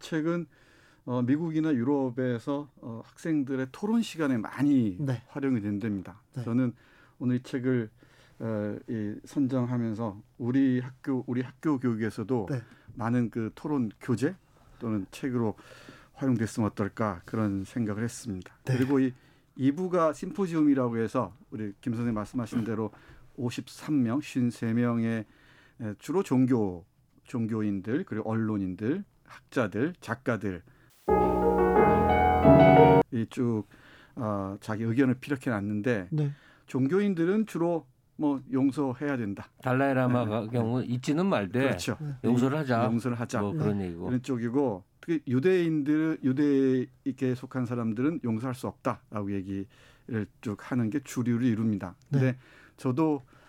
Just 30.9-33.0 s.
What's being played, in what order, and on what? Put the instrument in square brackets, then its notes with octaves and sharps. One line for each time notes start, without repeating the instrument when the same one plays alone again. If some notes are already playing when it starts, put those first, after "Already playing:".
[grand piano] B1 B2 F#3 G#4
G#4
A#4
F#4
E1 E2 B2 G#3 G#4
F#5
D#2 C#3 F#3 E5
F#5
A#4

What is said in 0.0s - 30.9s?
책은 어, 미국이나 유럽에서 어, 학생들의 토론 시간에 많이 네. 활용이 된답니다. 네. 저는 오늘 이 책을 어, 이 선정하면서 우리 학교 우리 학교 교육에서도 네. 많은 그 토론 교재 또는 책으로 활용됐으면 어떨까 그런 생각을 했습니다. 네. 그리고 이 2부가 심포지움이라고 해서 우리 김 선생님 말씀하신 대로 53명, 53명의 주로 종교 종교인들 그리고 언론인들 학자들, 작가들이